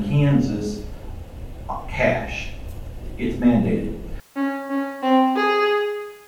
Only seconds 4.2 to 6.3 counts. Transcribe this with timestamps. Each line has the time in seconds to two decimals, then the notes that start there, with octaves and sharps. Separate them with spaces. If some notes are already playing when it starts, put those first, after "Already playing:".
4.36 C#4
4.70 C#4
5.03 C4
5.36 G#4